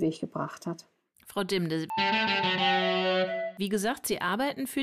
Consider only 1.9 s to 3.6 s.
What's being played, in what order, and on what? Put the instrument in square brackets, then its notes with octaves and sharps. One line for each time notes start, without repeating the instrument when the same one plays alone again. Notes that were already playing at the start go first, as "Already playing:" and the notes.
Already playing: [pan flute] A5
[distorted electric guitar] G3
A3
G3
F#3
[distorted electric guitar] F#3 [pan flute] G5
[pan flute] E5
C#5
E5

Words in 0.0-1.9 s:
Weg gebracht hat. Frau Dimde,